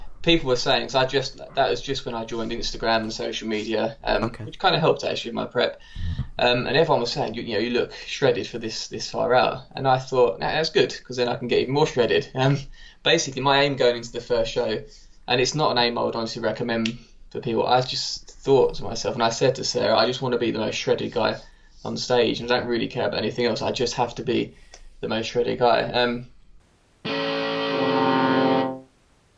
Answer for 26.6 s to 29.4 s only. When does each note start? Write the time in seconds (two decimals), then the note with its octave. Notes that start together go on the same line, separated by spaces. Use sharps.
27.06 A3 C#4
27.71 F2 A2 C3